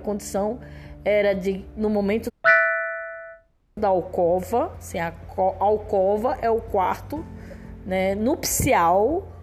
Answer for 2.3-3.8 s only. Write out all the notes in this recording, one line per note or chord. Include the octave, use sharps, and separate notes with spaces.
E5 E6 F#6 A6 B6 D7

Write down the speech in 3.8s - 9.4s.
da alcova, assim, a alcova é o quarto né, nupcial